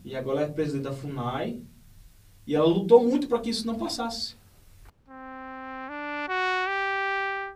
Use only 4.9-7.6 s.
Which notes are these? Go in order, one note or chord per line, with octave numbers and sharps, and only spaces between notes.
C4
D4
F#4
G4